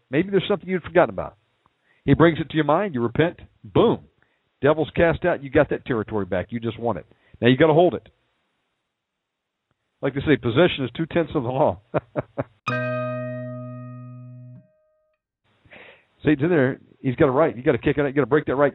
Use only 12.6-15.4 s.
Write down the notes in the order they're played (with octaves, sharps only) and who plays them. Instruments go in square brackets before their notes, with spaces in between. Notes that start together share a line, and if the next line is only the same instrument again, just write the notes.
[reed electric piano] B2 B3 G6 [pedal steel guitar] D#5 D#6